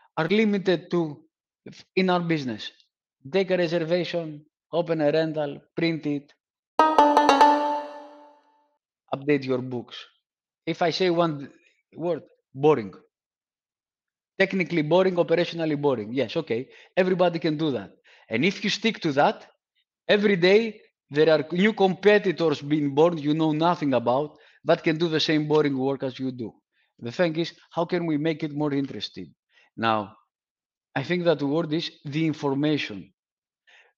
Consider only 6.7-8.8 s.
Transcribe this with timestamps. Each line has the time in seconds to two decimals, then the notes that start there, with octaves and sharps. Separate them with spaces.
6.79 D#4
6.98 D4
7.17 D4
7.29 C#4
7.41 D4